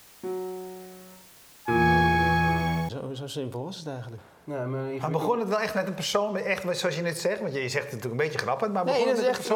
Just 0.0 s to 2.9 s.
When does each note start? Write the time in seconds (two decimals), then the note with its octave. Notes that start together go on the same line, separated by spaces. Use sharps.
0.23 F#3
1.68 E2 A#2 E3 G#5 C#6